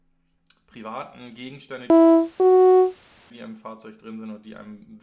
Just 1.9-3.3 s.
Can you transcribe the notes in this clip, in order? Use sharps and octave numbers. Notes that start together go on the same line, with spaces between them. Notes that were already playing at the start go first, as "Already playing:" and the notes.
Already playing: E4
F#4